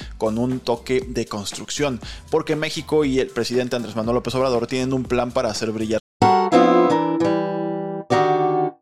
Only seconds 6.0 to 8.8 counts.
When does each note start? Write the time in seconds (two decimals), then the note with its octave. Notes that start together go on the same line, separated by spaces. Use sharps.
6.22 G3 F#4 A4 A#4 C#5 F#5
6.52 F3 B3 C4 D4 E4 F4
6.90 E3 D4 A#4
7.20 E3 G3
8.10 D3 D#3 F#4 G4 D5